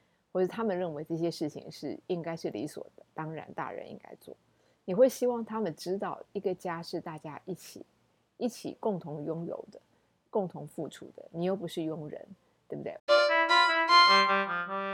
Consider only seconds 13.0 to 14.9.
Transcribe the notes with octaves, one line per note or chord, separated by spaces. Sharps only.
F4 D5
E4
F4 B5
E4
F4 C6
G3
G3
F3
G3